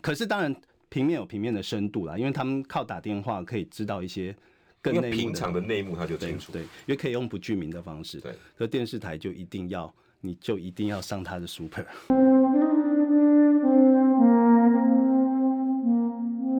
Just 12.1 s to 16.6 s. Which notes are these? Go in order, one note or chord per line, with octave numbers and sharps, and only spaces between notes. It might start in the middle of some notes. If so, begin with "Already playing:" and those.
Already playing: C4
D4
D#4
D4
D4
C4
A#3
C4
A#3
C4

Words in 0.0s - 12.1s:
可是当然，平面有平面的深度啦，因为他们靠打电话可以知道一些更内幕的平常的内幕，他就清楚。对，因为可以用不具名的方式。对，可电视台就一定要，你就一定要上他的 super。